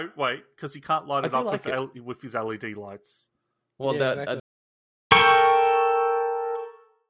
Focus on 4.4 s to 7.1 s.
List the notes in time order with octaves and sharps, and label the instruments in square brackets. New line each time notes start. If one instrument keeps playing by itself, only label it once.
[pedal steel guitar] A4 A#4 G5 C#6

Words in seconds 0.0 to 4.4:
no, wait, because he can't light it up like it. L- with his LED lights. Well, Yeah, that, exactly.